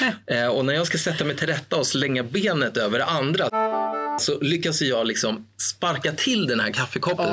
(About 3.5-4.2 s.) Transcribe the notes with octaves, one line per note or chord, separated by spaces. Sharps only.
A3 A4
D4 G4
D4 A4